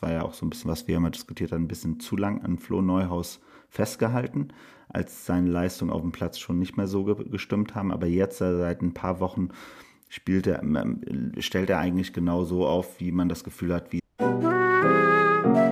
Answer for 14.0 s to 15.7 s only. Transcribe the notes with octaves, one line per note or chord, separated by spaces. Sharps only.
B2 G3 B3 B4
E4
F#4
E3 G3 C4 G#4
C#3 F#3 A#3
E5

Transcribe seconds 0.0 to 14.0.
war ja auch so ein bisschen, was wir immer diskutiert haben, ein bisschen zu lang an Flo Neuhaus festgehalten, als seine Leistungen auf dem Platz schon nicht mehr so gestimmt haben. Aber jetzt äh, seit ein paar Wochen spielt er, ähm, stellt er eigentlich genau so auf, wie man das Gefühl hat, wie